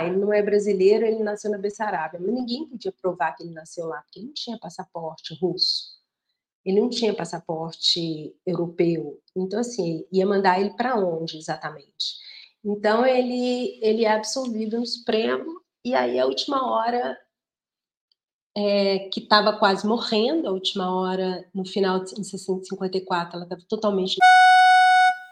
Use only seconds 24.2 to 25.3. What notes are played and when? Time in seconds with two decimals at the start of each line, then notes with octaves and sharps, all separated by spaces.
24.21 F#5